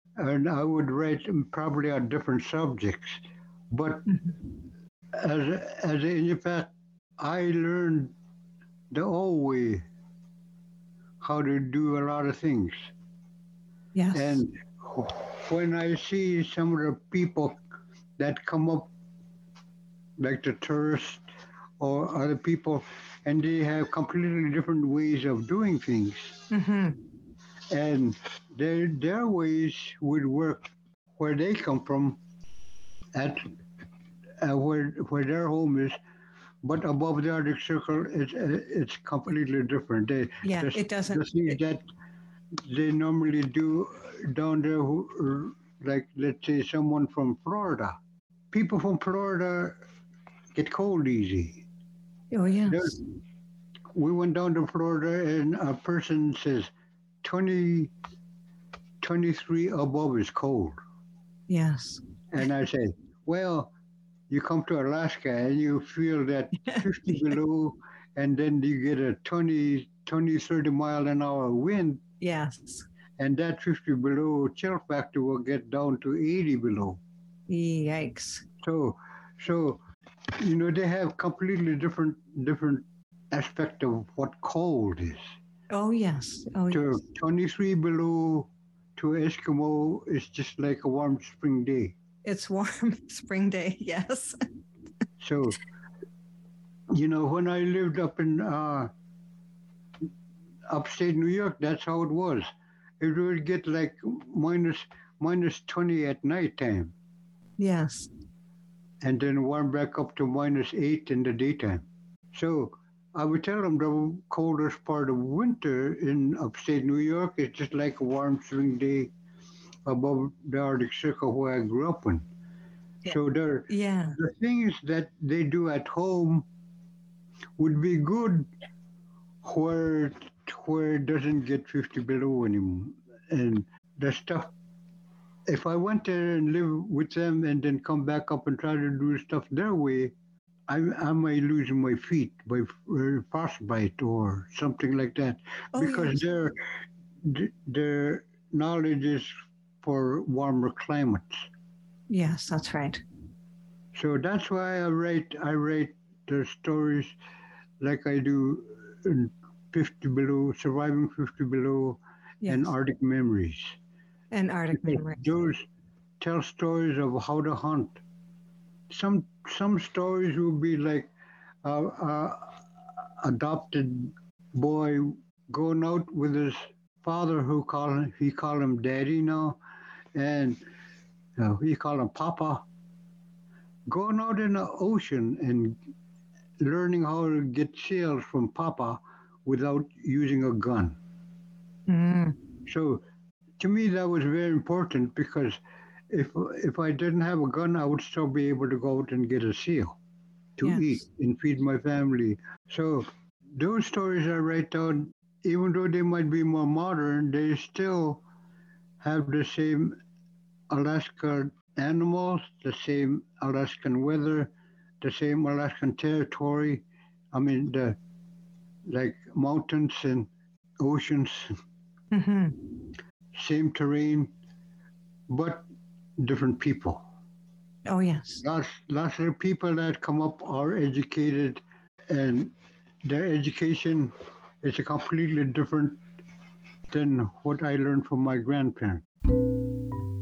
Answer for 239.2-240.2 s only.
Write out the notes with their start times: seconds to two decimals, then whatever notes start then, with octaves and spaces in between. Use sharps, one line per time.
239.24 A#1 C4 D4 B4
239.92 G2